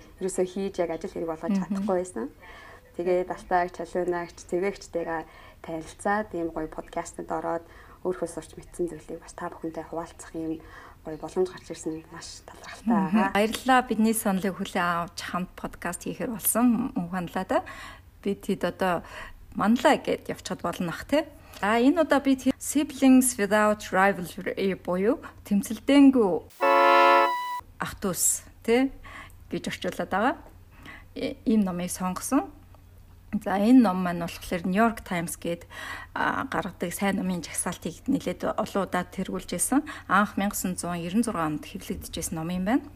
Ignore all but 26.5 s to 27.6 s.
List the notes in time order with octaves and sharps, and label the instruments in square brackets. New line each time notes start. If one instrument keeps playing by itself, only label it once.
[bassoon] C#4 [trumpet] F4 [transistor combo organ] A4 C#5 E6 [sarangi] B5